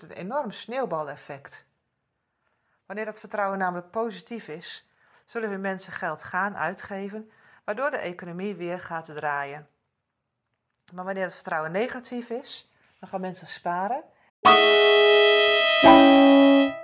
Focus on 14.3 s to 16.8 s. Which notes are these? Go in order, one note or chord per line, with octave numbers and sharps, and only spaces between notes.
G#4 D#5 E5 F#5 C#6 D#6
C#4 E4 G5 B5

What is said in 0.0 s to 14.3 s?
een enorm sneeuwbaleffect. Wanneer dat vertrouwen namelijk positief is, zullen hun mensen geld gaan uitgeven, waardoor de economie weer gaat draaien. Maar wanneer het vertrouwen negatief is, dan gaan mensen sparen